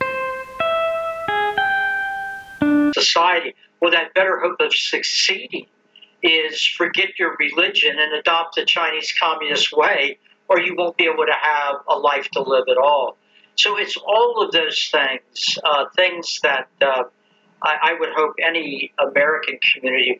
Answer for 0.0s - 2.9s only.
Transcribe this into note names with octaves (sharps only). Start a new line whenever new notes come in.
C5
E5
G#4
G5
D4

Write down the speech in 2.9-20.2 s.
society. Well, that better hope of succeeding is forget your religion and adopt the Chinese communist way, or you won't be able to have a life to live at all. So it's all of those things, uh, things that uh, I, I, would hope any American community